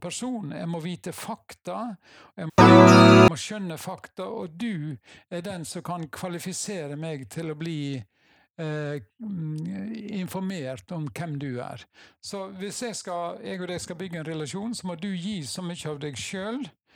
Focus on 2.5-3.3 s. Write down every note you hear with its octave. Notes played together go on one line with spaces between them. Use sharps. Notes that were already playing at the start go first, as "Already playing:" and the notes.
A2 F#3 B3 E4 D6 E6
D#6 F6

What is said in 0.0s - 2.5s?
person. Jeg må vite fakta, jeg